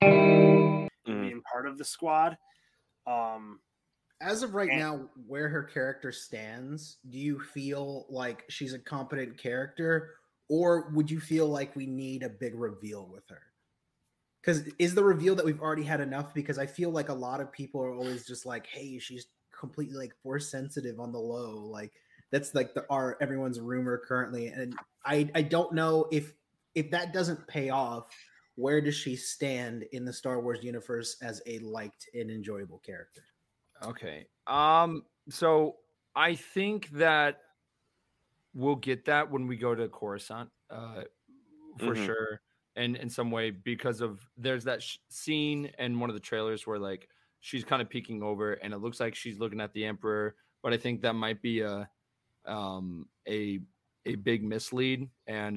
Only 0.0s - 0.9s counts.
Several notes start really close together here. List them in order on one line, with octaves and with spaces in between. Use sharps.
G3 D#3 E4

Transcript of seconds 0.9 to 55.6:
Mhm. being part of the squad. Um, As of right And- now, where her character stands, do you feel like she's a competent character, or would you feel like we need a big reveal with her? Because is the reveal that we've already had enough? Because I feel like a lot of people are always just like, "Hey, she's completely like force sensitive on the low." Like that's like the our everyone's rumor currently, and I I don't know if if that doesn't pay off. Where does she stand in the Star Wars universe as a liked and enjoyable character? Okay. Um. So I think that we'll get that when we go to Coruscant, uh, for Mhm. sure, and in some way because of there's that sh- scene in one of the trailers where like she's kind of peeking over and it looks like she's looking at the Emperor, but I think that might be a um a a big mislead and